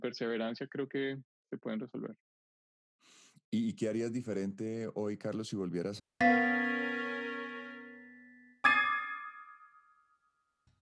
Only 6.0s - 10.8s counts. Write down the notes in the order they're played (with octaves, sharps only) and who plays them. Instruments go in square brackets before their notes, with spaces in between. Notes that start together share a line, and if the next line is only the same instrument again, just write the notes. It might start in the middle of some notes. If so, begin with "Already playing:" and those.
[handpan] B3 [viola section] C#4 A#4 [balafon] F5 [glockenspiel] A6 B6
[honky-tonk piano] D6 D#6 G#6 A6 C7 D#7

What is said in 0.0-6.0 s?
perseverancia creo que se pueden resolver. ¿Y, qué harías diferente hoy, Carlos, si volvieras